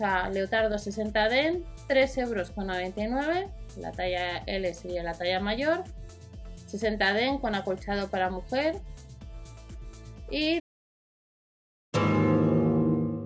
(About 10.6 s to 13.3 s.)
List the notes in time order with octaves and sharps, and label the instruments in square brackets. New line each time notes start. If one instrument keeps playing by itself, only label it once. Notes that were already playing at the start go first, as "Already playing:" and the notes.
[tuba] D#2 [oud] G#2 E3 F3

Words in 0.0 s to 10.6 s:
a leotardo 60 den, 3 euros con 99, la talla L sería la talla mayor, 60 den con acolchado para mujer, y